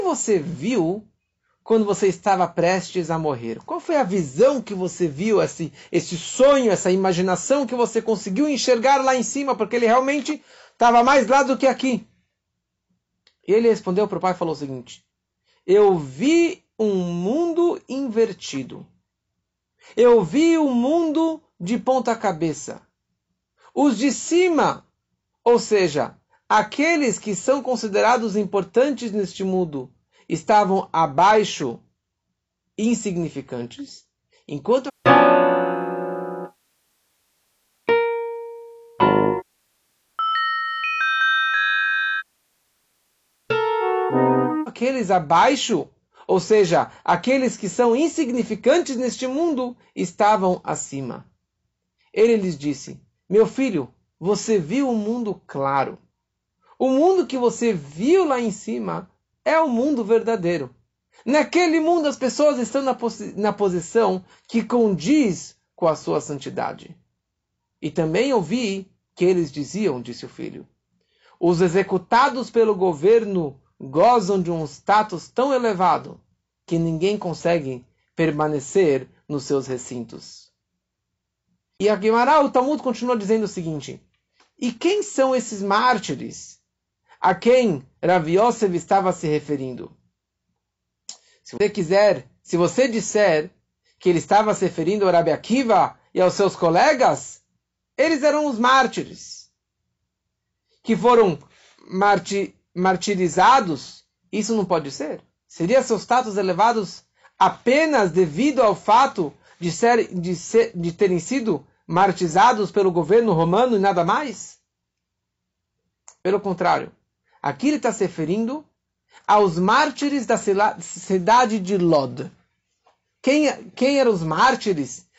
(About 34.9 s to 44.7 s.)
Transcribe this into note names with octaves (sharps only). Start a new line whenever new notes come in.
F3 F#3 B3 C#4 D4
A#4
G#1 F#3 F4 A#4 A5 B5
E6
A#6
D#7
G6
G6
G#6
A4 A#4
F#4
C3 B3 D#4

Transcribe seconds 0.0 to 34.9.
você viu quando você estava prestes a morrer? Qual foi a visão que você viu, esse, esse sonho, essa imaginação que você conseguiu enxergar lá em cima? Porque ele realmente estava mais lá do que aqui. E ele respondeu para o pai e falou o seguinte: Eu vi um mundo invertido. Eu vi o um mundo de ponta cabeça. Os de cima, ou seja, aqueles que são considerados importantes neste mundo, estavam abaixo, insignificantes, enquanto